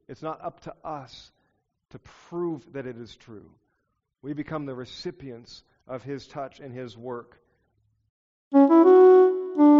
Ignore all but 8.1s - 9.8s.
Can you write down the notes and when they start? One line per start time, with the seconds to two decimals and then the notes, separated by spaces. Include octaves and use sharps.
8.54 C#4
8.70 E4
8.85 F#4
9.58 D4